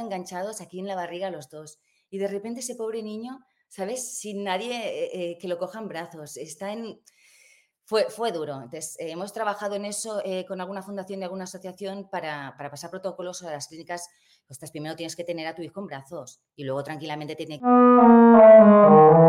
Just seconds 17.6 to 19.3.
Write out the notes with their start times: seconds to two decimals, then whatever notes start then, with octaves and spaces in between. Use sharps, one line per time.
17.62 B3
17.99 A#3
18.36 A3
18.60 G#3
18.85 D#3
19.09 E3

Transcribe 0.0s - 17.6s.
enganchados aquí en la barriga los dos. Y de repente ese pobre niño, ¿sabes? Sin nadie eh, eh que lo coja en brazos, está en fue, fue duro. Entonces, hemos trabajado en eso con alguna fundación y alguna asociación para, para, pasar protocolos a las clínicas. Pues primero tienes que tener a tu hijo en brazos y luego tranquilamente te tienen